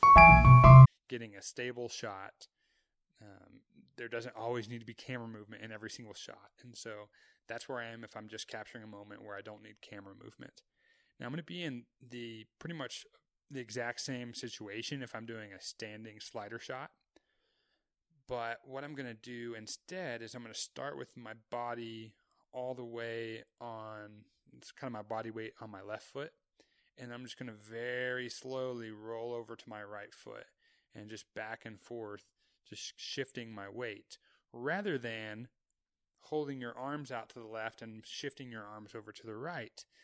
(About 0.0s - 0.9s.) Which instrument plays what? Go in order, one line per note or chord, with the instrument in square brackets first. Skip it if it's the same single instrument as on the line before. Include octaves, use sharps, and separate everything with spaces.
[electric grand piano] C#6
[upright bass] E3 [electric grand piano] E5 G#5 D7
[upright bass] A#1
[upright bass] B2 [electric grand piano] C#6
[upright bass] E2 C3 [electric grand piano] E5 C6 D6